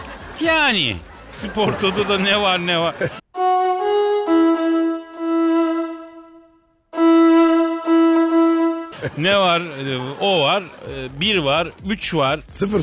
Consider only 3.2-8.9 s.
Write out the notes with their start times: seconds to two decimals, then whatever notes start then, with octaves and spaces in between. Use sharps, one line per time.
3.36 F#4
3.81 G#4
4.27 E4
4.57 E4
5.17 E4
6.96 E4
7.86 E4
8.30 E4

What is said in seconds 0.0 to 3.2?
Yani spor Toto'da ne var ne var